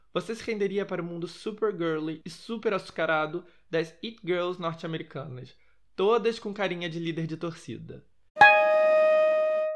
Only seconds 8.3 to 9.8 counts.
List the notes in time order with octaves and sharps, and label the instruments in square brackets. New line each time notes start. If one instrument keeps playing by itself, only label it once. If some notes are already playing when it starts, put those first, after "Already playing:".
[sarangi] D#5 [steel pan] G#5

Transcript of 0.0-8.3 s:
Você se renderia para o mundo super girly e super açucarado das It Girls norte-americanas, todas com carinha de líder de torcida.